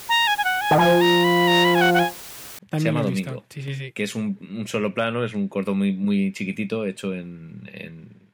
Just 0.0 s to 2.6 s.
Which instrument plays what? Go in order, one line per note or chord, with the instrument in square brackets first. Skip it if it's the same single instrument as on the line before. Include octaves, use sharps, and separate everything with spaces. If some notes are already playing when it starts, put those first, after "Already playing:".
[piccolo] A#5
G#5
G#5
F#5
G#5
[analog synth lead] D#3
[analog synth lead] F3 [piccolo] G#5
[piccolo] A#5
B5
A#5
B5
G#5
F#5
F#5
G#5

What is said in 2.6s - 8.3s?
También se llama lo he visto. Domingo Sí, sí, sí. que es un, un solo plano, es un corto muy, muy chiquitito hecho en, en-